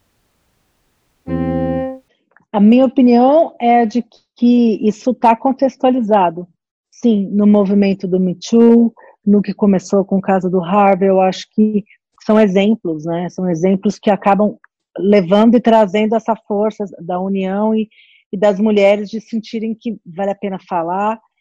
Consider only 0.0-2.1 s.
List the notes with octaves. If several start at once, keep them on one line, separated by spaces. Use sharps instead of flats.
E2 C4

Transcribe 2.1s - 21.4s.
A minha opinião é de que isso está contextualizado sim, no movimento do Me Too, no que começou com o caso do Harvey, eu acho que são exemplos, né? São exemplos que acabam levando e trazendo essa força da união e, e das mulheres de sentirem que vale a pena falar